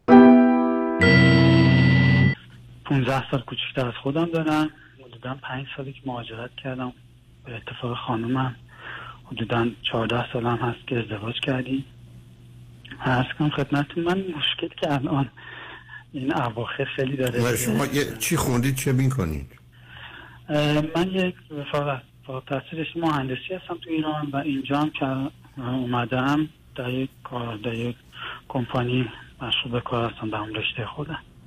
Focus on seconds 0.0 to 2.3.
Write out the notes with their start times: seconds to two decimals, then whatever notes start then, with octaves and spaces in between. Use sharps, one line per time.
0.08 B3 E4 G4 G5
1.01 F#2 C3 A#4 F6 B6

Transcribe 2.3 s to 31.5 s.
15 سال کوچکتر از خودم دارم حدودا پنج سالی که مهاجرت کردم. به اتفاق خانومم حدودا 14 سالم هست که ازدواج کردیم. هست کنم خدمتتون من مشکل که الان این اواخر خیلی داره. شما چی خوندید؟ چه می‌کنید؟ من یک فقط با تحصیل مهندسی هستم تو ایران و اینجا هم که اومدم در یک کار در یک کمپانی مشروع به کار هستم در رشته خودم.